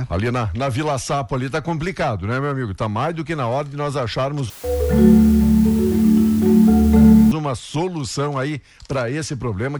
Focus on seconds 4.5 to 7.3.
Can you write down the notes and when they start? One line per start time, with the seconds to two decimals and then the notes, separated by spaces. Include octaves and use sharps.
4.64 D2 B4
4.80 A4
4.89 D3 F#3 A3
4.98 F#4
5.15 D2
5.41 D3 F#3 A3
5.65 F#2 A4
5.79 F#4
5.90 F#3 A3 E4
6.04 D4
6.17 F#2 E4
6.42 F#3 A3 F#4
6.67 D2 A4
6.93 D3 F#3 A3 A4